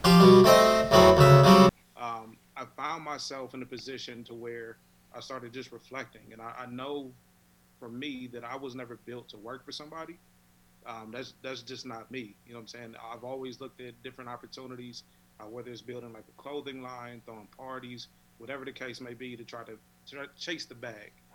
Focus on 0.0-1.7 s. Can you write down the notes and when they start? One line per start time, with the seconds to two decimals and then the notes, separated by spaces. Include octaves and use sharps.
0.04 F3 F4 G4
0.20 B2 G3
0.44 A3 C4 C5 D#5
0.91 E2 A2 F#3 B3 C4
1.17 D2 C#3 E5
1.44 C#3 F#3 G3 C4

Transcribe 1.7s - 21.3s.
um, I found myself in a position to where I started just reflecting, and I, I, know for me that I was never built to work for somebody. Um, that's that's just not me. You know what I'm saying? I've always looked at different opportunities, uh, whether it's building like a clothing line, throwing parties, whatever the case may be, to try to, to chase the bag,